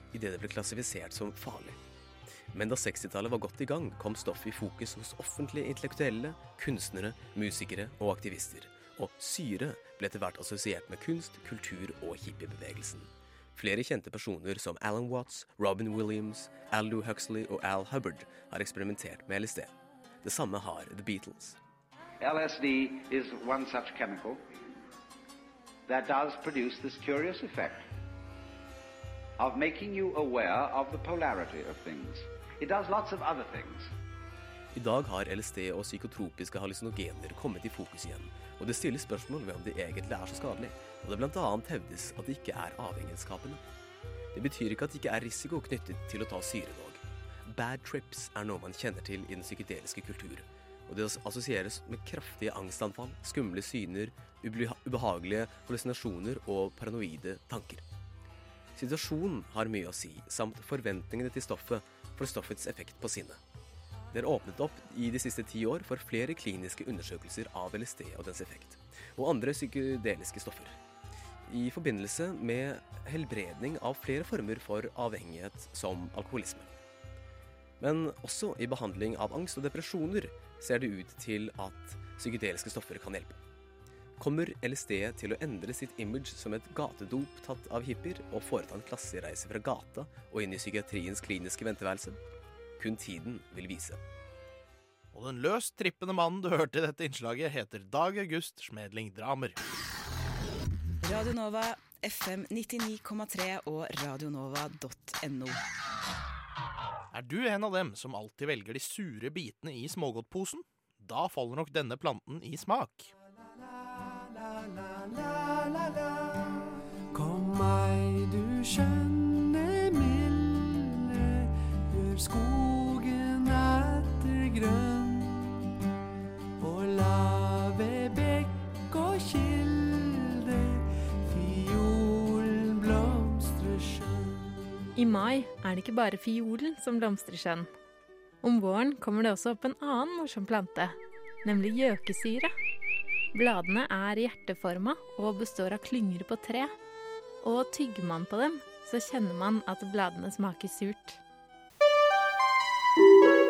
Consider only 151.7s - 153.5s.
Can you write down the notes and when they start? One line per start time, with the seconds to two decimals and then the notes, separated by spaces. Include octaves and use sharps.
151.81 D5
152.10 G5
152.39 C6
152.60 B5
152.97 E4 G4
153.22 G#4 B4 C#5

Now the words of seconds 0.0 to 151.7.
idet det ble klassifisert som farlig. Men da 60-tallet var godt i gang, kom stoffet i fokus hos offentlige intellektuelle, kunstnere, musikere og aktivister. Og syre ble etter hvert assosiert med kunst, kultur og hippiebevegelsen. Flere kjente personer som Alan Watts, Robin Williams, Aldou Huxley og Al Hubbard har eksperimentert med LSD. Det samme har The Beatles. LSD is one such chemical that does produce this curious effect of making you aware of the polarity of things. It does lots of other things. I dag har LSD og psykotropiske hallusinogener kommet i fokus igjen, og det stilles spørsmål ved om de egentlig er så skadelige, og det bl.a. hevdes at det ikke er avhengighetsskapende. Det betyr ikke at det ikke er risiko knyttet til å ta syre dog. Bad trips er noe man kjenner til i den psykedeliske kultur, og det assosieres med kraftige angstanfall, skumle syner, ubehagelige hallusinasjoner og paranoide tanker. Situasjonen har mye å si, samt forventningene til stoffet for stoffets effekt på sinnet. Det er åpnet opp i de siste ti år for flere kliniske undersøkelser av LSD og dens effekt, og andre psykedeliske stoffer. I forbindelse med helbredning av flere former for avhengighet som alkoholisme. Men også i behandling av angst og depresjoner ser det ut til at psykedeliske stoffer kan hjelpe. Kommer LSD til å endre sitt image som et gatedop tatt av hippier, og foreta en klassereise fra gata og inn i psykiatriens kliniske venteværelse? Kun tiden vil vise. Og den løst trippende mannen du hørte i dette innslaget, heter Dag August Smedling Dramer. Radio Nova, FM 99,3 og radionova.no. Er du en av dem som alltid velger de sure bitene i smågodtposen? Da faller nok denne planten i smak. Kom meg, du skjønne milde, hør skogen etter grønn. I mai er det ikke bare fiolen som blomstrer skjønn. Om våren kommer det også opp en annen morsom plante, nemlig gjøkesyre. Bladene er hjerteforma og består av klynger på tre. Og tygger man på dem, så kjenner man at bladene smaker surt.